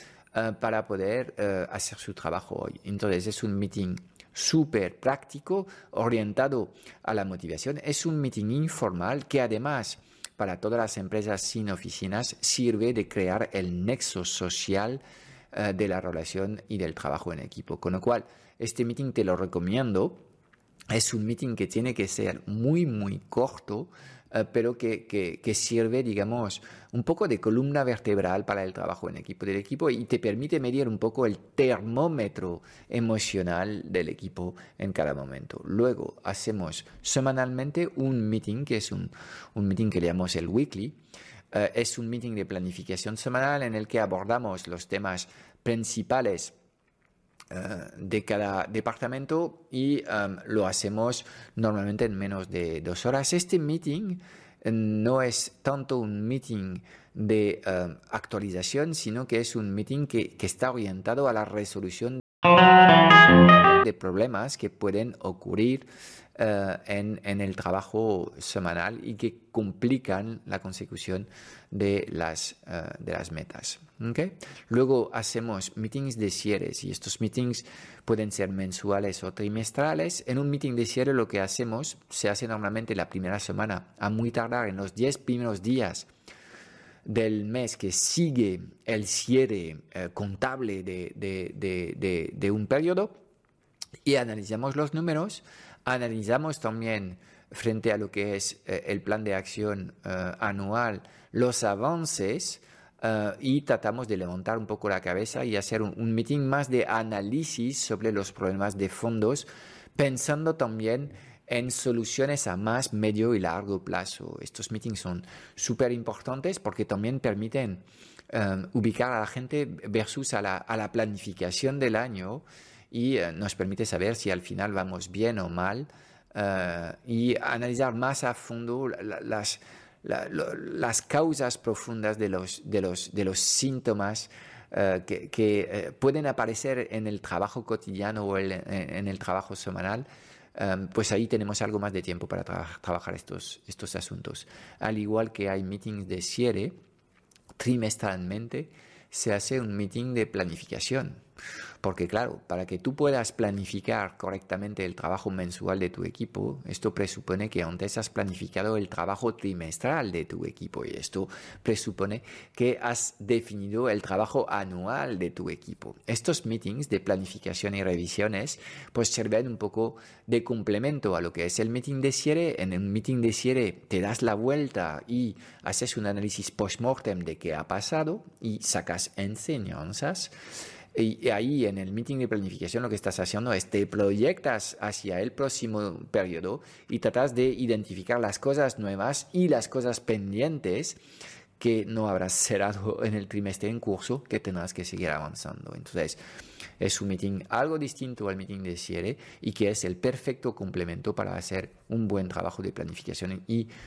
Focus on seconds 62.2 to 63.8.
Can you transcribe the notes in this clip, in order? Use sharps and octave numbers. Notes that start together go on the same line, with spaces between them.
F3
F#3
E3
G#4
F2
D#5
G4